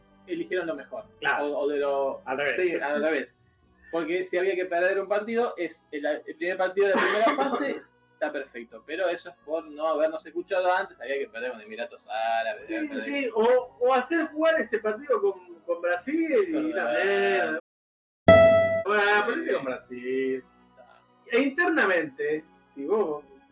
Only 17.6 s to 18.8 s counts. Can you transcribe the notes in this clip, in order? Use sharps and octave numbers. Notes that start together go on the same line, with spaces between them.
E5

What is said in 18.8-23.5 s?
Bueno, partido con Brasil. E internamente, si vos